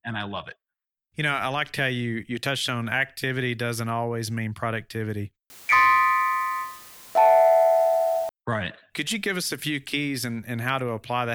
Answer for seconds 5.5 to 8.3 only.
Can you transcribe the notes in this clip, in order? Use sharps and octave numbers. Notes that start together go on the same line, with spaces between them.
C6 D#6 A6 B6 C#7 D7
E5 F#5 A5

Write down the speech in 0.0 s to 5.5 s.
and I love it. You know, I liked how you you touched on activity doesn't always mean productivity.